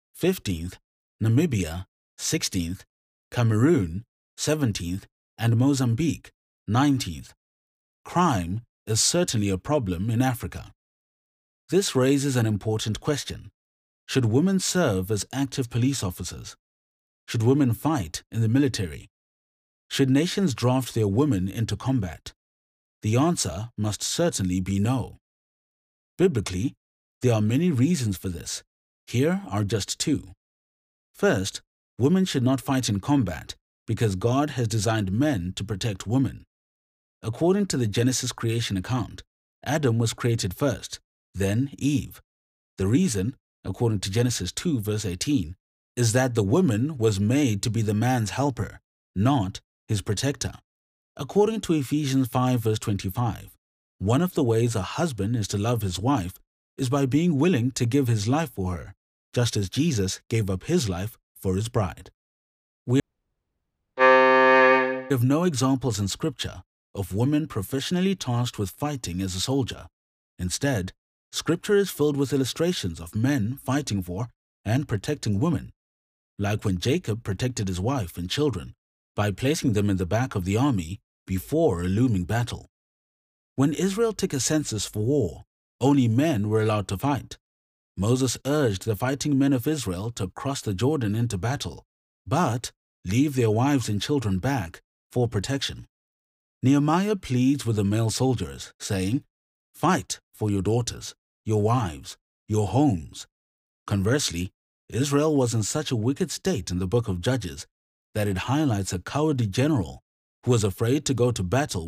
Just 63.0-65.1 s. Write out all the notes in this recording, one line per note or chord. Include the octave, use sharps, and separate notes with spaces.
C3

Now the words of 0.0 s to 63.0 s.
15th, Namibia 16th, Cameroon 17th, and Mozambique 19th. Crime is certainly a problem in Africa. This raises an important question. Should women serve as active police officers? Should women fight in the military? Should nations draft their women into combat? The answer must certainly be no. Biblically, there are many reasons for this. Here are just two. First, women should not fight in combat because God has designed men to protect women. According to the Genesis creation account, Adam was created first, then Eve. The reason, according to Genesis 2 verse 18, is that the woman was made to be the man's helper, not his protector. According to Ephesians 5 verse 25, one of the ways a husband is to love his wife is by being willing to give his life for her, just as Jesus gave up his life for his bride. We